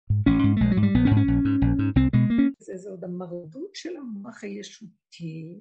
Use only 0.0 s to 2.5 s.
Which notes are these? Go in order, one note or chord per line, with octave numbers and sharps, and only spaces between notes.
G#2
A1 C#4
G#2
A3
A#1 G#3
F#3
G#2
G3
A#1 B3
C#4
G#2
C#4
A#1
G#2
A#1
G#2
C2 C4
B2 G#3
A#3
C#4